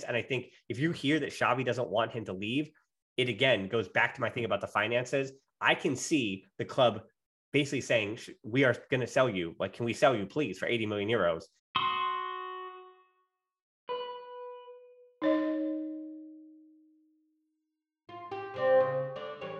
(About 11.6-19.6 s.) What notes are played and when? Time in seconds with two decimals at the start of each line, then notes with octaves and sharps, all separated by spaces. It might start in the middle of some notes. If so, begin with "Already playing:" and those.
11.76 F#4 C6 D#6
13.89 B4
15.22 D#4 C#5 D#5
18.09 F4
18.31 G4
18.54 C3 C4 D5
18.80 C#3
19.16 D3 D5
19.41 E3 G3 C#5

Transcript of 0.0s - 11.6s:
And I think if you hear that Xavi doesn't want him to leave, it again goes back to my thing about the finances. I can see the club basically saying we are going to sell you. Like, can we sell you, please, for 80 million euros?